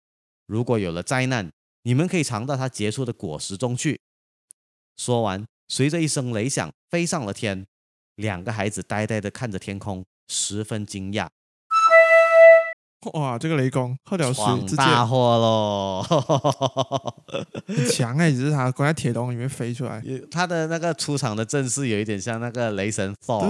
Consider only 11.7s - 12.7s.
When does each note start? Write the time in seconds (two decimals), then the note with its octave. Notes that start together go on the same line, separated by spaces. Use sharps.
11.71 E6
11.90 E5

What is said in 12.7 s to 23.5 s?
哇，这个雷公喝了水闯直接大祸喽！很强哎，只是他关在铁笼里面飞出来。他的那个出场的阵势有一点像那个雷神 Thor。